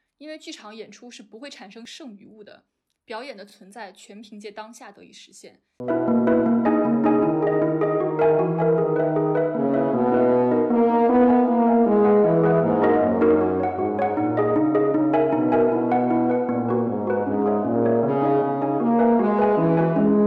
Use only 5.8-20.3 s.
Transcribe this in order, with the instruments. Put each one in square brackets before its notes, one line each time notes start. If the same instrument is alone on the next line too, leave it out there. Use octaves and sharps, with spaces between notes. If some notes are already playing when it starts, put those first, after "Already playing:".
Already playing: [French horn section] B2
[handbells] E4 B4 E5
A#3
E4 B4 E5
A#3
D#4 G#4 D#5 G#5
[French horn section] C#3 [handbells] A#3
[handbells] D#4 G#4 D#5 G#5
[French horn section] D#3 [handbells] E4
[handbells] G#4 D#5
[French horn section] D#3 [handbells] E4
[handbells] G#4 D#5
[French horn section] D#3 [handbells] F#4
[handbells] A#4 E5 G#5
[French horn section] E3 [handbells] F#4
[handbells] A#4 E5 G#5
[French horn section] D#3 [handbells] G#4
[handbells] B4 E5
G#4
B4 E5
[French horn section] C#3 [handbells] A#3
[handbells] E4 B4 E5
[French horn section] B2 [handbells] A#3
[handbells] E4 B4 E5
B3
D#4 A#4 D#5
[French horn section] A#3 [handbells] B3
[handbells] D#4 A#4 D#5
[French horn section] B3 [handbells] E4
[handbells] A#4 E5 G#5
[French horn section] A#3 [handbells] E4
[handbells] A#4 E5 G#5
[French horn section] G#3 [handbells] E4
[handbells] G#4 B4 F#5
[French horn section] E3 [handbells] E4
[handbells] G#4 B4 F#5
[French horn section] G#2 [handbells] A#3
[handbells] D#4 F#4 A#4 D#5
[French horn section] F#2 [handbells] A#3
[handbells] D#4 F#4 A#4 D#5
F#4
C#5 F#5
[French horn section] G#2 [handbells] F#4
[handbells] C#5 F#5
[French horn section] A#2 [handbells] D#4
[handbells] G#4 D#5
[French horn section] C#3 [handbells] D#4
[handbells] G#4 D#5
[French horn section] C#3 [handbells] D#4
[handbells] A#4 E5 G#5
[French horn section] B2 [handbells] D#4
[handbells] A#4 E5 G#5
[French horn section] B2 [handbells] E4
[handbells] B4 F#5
E4
B4 F#5
[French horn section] A#2 [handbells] B3
[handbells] F#4 B4
[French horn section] G#2 [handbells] B3
[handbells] F#4 B4
[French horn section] G#2 [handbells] C#4
[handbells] G#4 C#5 E5
[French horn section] A#2 [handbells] C#4
[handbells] G#4 C#5 E5
[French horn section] C#3 [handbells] B3
[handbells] D#4 G#4 D#5 G#5
[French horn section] C#3 [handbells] B3
[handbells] D#4 G#4 D#5 G#5
[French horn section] A#3 [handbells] F#4
[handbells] B4 E5 G#5
[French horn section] G#3 [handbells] F#4
[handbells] B4 E5 G#5
[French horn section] E3 [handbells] C#4
[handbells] F#4 B4 E5 G#5
[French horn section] G#3 [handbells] C#4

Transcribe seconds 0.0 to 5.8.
因为剧场演出是不会产生剩余物的，表演的存在全凭借当下得以实现。